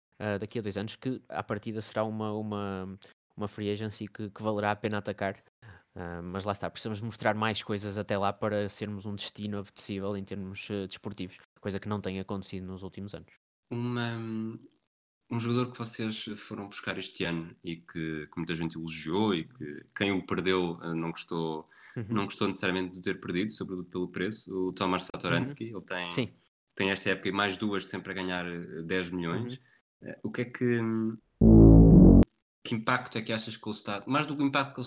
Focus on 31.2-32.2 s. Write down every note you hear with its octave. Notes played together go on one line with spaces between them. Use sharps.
A1
F#1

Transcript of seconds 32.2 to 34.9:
que impacto é que achas que ele está, mais do que o impacto que ele